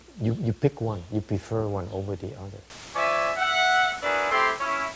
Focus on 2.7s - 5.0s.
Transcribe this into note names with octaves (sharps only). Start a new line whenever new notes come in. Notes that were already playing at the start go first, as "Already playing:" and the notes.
F3 C#4 D5 E5 G#5
E5 F#5
D4 E4 F#4 G#4 A#4 B4
A3 C4 E4 G4 G5 C6
C#4 E4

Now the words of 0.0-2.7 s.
you, you pick one, you prefer one over the other.